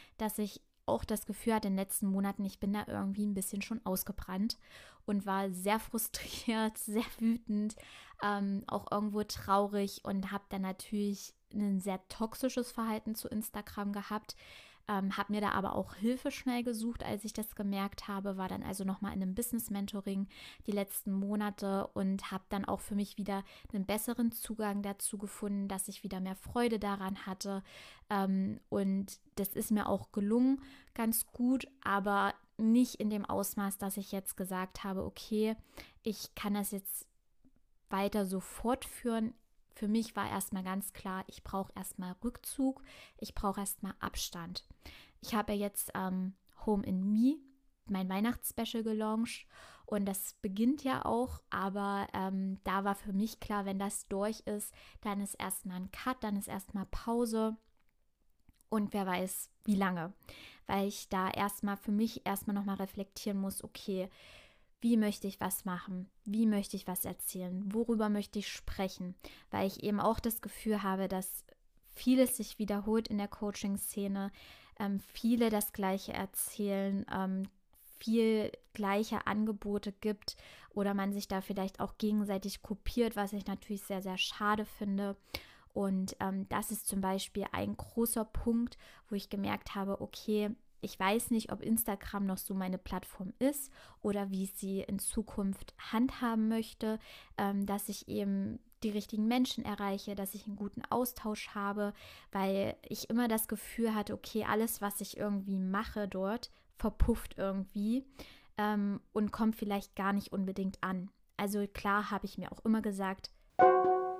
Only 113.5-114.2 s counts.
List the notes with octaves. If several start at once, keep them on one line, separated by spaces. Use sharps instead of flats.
F#4 C5 F#5
F#4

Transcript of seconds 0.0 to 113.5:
dass ich auch das Gefühl hatte in den letzten Monaten, ich bin da irgendwie ein bisschen schon ausgebrannt und war sehr frustriert, sehr wütend, ähm, auch irgendwo traurig und habe dann natürlich ein sehr toxisches Verhalten zu Instagram gehabt. Ähm, habe mir da aber auch Hilfe schnell gesucht, als ich das gemerkt habe, war dann also nochmal in einem Business-Mentoring die letzten Monate und habe dann auch für mich wieder einen besseren Zugang dazu gefunden, dass ich wieder mehr Freude daran hatte. Ähm, und das ist mir auch gelungen, ganz gut, aber nicht in dem Ausmaß, dass ich jetzt gesagt habe, okay, ich kann das jetzt weiter so fortführen für mich war erstmal ganz klar, ich brauche erstmal Rückzug, ich brauche erstmal Abstand. Ich habe jetzt ähm, Home in Me, mein Weihnachtsspecial gelauncht und das beginnt ja auch, aber ähm, da war für mich klar, wenn das durch ist, dann ist erstmal ein Cut, dann ist erstmal Pause und wer weiß wie lange, weil ich da erstmal für mich erstmal nochmal reflektieren muss, okay, wie möchte ich was machen, wie möchte ich was erzählen, worüber möchte ich sprechen, weil ich eben auch das Gefühl habe, dass vieles sich wiederholt in der Coaching-Szene, ähm, viele das gleiche erzählen, ähm, viel gleiche Angebote gibt oder man sich da vielleicht auch gegenseitig kopiert, was ich natürlich sehr, sehr schade finde. Und ähm, das ist zum Beispiel ein großer Punkt, wo ich gemerkt habe, okay, ich weiß nicht, ob Instagram noch so meine Plattform ist oder wie ich sie in Zukunft handhaben möchte, ähm, dass ich eben die richtigen Menschen erreiche, dass ich einen guten Austausch habe, weil ich immer das Gefühl hatte, okay, alles, was ich irgendwie mache dort, verpufft irgendwie ähm, und kommt vielleicht gar nicht unbedingt an. Also klar habe ich mir auch immer gesagt,